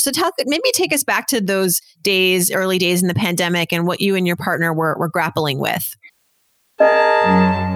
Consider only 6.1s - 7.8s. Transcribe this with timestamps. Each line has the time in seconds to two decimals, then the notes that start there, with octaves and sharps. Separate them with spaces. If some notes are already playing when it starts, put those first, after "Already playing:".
6.80 G#4 A#4 D#5 A5
7.24 F#2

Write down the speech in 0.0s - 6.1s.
So talk maybe take us back to those days, early days in the pandemic and what you and your partner were were grappling with.